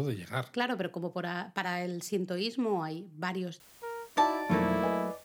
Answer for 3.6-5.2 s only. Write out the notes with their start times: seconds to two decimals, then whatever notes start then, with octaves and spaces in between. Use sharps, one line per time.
3.82 A#4
4.17 D#4 E4 F#4 D5 A5
4.49 B1 F2 F#3 A3 A#3 E4
4.83 B4 D#5 G#5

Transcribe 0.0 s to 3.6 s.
de llegar. Claro, pero como para el sintoísmo hay varios,